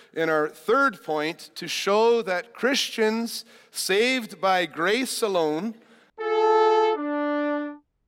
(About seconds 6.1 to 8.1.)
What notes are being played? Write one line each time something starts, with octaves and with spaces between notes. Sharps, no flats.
F4 G#4 A4
D4